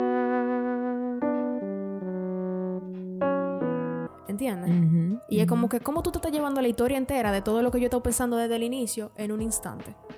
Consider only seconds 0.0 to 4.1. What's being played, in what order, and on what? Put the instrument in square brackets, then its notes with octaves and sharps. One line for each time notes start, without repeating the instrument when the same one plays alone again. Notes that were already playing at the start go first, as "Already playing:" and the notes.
Already playing: [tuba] B3 [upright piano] F#4
[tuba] B3 [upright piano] D4
[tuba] G3
F#3
F#3
[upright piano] C#4
[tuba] E3 [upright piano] B3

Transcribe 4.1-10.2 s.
¿Entiendes? Y es como que, ¿cómo tú te estás llevando la historia entera de todo lo que yo he estado pensando desde el inicio en un instante?